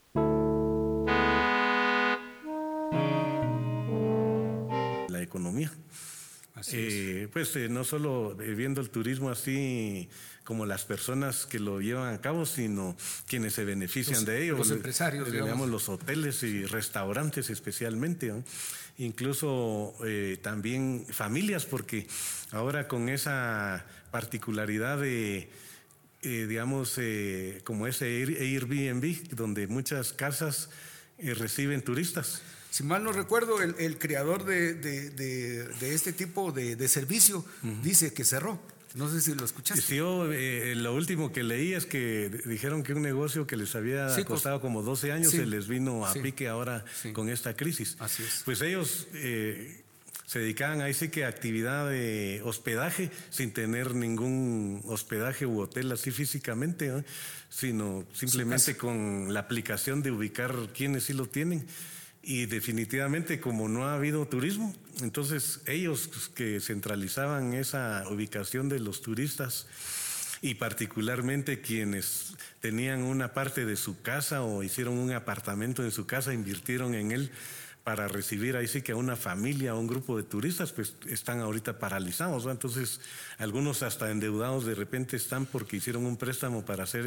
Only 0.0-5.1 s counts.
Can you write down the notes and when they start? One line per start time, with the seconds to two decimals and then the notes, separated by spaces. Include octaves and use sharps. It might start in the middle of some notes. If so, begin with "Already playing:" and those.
0.15 D2 E4 A4
1.06 G#3 B3
2.43 D#4
2.92 C#3 E3 D4
3.42 B2 G#3
3.87 G2 A3
4.70 G3 C4 A#4 A5